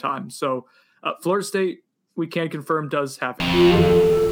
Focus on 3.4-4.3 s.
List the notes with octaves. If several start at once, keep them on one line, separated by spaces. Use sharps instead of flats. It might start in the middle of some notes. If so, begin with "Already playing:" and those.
Already playing: F2
F4
A4